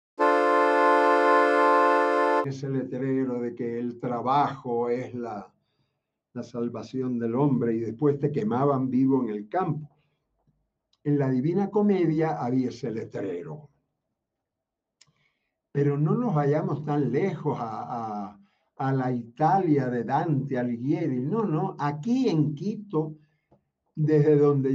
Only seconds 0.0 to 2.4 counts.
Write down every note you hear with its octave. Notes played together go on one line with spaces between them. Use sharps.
D4 F4 A4 C5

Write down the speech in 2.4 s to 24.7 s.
ese letrero de que el trabajo es la, la salvación del hombre y después te quemaban vivo en el campo. En la Divina Comedia había ese letrero. Pero no nos vayamos tan lejos a, a, a la Italia de Dante Alighieri. No, no, aquí en Quito, desde donde